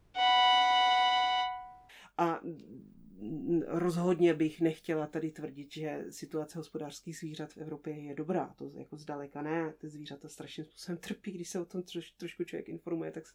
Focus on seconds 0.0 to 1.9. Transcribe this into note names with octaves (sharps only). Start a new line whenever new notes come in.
F#5 B5